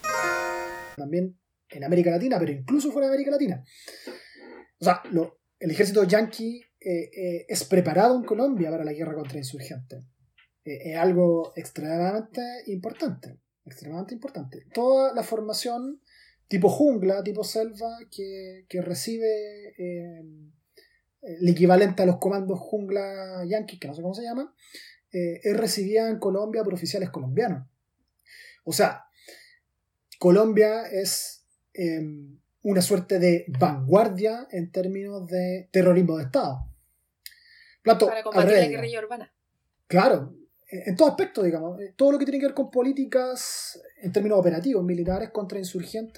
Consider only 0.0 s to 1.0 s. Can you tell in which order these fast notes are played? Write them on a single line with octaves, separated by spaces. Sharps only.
D#5 C5 A#4 F#5 F4